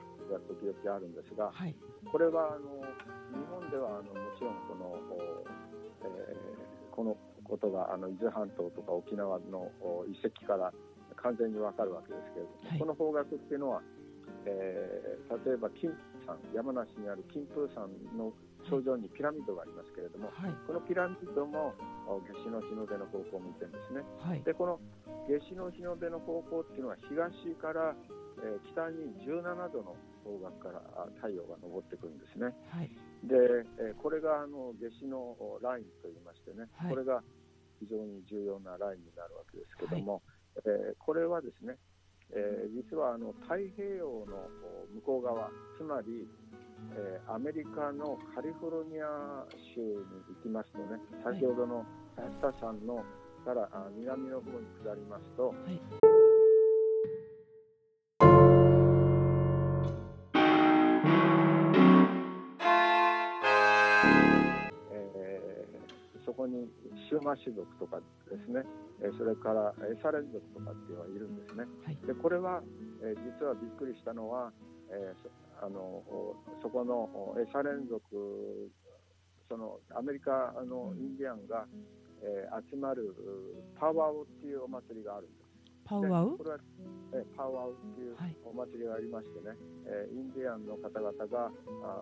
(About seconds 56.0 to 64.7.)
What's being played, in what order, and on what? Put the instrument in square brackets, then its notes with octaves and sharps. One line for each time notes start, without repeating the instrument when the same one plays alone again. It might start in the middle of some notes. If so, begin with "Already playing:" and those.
[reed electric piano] A4
[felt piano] F#1 F4 A4 C#5 C6
[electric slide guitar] D#4 F#4 G5
D#3 F#3 E4
F#3 C4 D4 F#4
[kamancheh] A3 F4
[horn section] G#2 C5 [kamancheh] G#4 E5
[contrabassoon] D1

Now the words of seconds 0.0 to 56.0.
のが時々あるんですが、はい。これはあの日本ではあのもちろんこの、おえーこのことがあの伊豆半島とか沖縄のお遺跡から完全にわかるわけですけれども、はい。この方角っていうのは、えー例えば金山山梨にある金峰山の頂上にピラミッドがありますけれども、はい。このピラミッドもお夏至の日の出の方向を向いてるんですね。はい。でこの夏至の日の出の方向っていうのは東から、えー北に17度の方角からあ太陽が昇ってくるんですね。はい。で、えーこれがあの夏至のおラインといいましてね、はい。これが非常に重要なラインになるわけですけども、えーこれはですね、えー実はあの太平洋のお向こう側、つまり、えーアメリカのカリフォルニア州に行きますとね、先ほどのシャスタ山のからあ南の方に下りますと、はい。